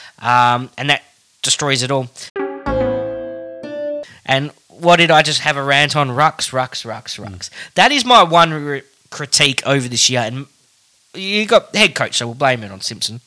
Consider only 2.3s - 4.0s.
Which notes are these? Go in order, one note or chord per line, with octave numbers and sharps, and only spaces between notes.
C#4 G4
A1 C#4 E4 C5
B3
D4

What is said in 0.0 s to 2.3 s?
um, and that destroys it all.